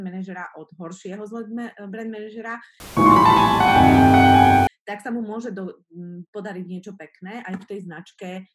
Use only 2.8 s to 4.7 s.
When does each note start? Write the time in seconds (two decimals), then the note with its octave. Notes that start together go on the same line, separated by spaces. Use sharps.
2.97 A#1 A2 E3 G3 C#6
3.06 C6
3.16 B5
3.25 A5
3.36 G#5
3.60 F#5
3.67 G5
3.75 G1 F2 C3 D#3 G3 G#5
3.94 G5
4.14 F#5
4.24 G5
4.34 G#5
4.44 G5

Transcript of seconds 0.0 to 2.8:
manažera od horšieho brand manažera,